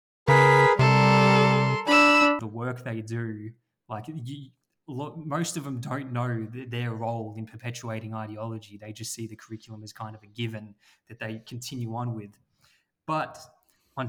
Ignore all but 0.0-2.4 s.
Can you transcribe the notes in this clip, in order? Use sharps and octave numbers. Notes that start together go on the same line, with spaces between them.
C#3 G#4 A#4 B4 B6
C3 G3 A4 A#4 C6
D4 B5 E6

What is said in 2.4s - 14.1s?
the work they do like you, most of them don't know their role in perpetuating ideology. They just see the curriculum as kind of a given that they continue on with. But on